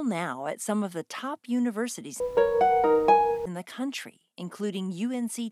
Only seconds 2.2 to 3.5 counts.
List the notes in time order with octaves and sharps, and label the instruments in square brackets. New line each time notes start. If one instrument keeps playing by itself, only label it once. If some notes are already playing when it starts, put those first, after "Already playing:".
Already playing: [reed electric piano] B4
[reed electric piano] A#4 [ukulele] C#5
[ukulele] F#5
[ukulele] D#4 [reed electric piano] A#4
[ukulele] G#5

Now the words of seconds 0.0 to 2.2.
now at some of the top universities